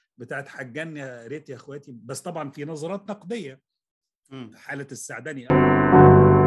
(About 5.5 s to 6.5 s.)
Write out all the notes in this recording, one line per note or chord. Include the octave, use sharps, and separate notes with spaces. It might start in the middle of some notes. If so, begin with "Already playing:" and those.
Already playing: G1 G2 F#3 C4
G1 G2 F#3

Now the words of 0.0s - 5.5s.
بتاعت حجان يا ريت يا اخواتي. بس طبعا في نظرات نقدية. حالة السعداني